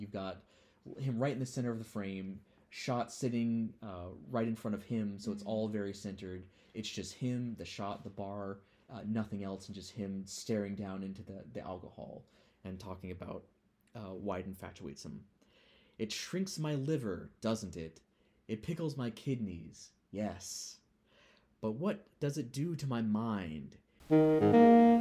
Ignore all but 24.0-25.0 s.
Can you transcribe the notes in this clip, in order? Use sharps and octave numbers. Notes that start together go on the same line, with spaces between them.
D#3
G#2
A#3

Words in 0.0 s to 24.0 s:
You've got him right in the center of the frame, shot sitting uh, right in front of him, so it's all very centered. It's just him, the shot, the bar, uh, nothing else, and just him staring down into the, the alcohol and talking about uh, why it infatuates him. It shrinks my liver, doesn't it? It pickles my kidneys, yes. But what does it do to my mind?